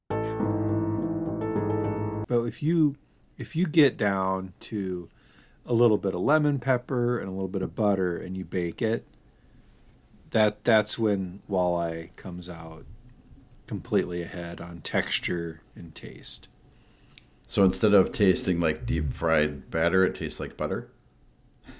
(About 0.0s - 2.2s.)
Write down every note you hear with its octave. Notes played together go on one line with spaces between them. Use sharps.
A1 A4
G#2 E3
A1
G#2 E3
A1
A4
G#2 E3 G#4
A4
A1 A4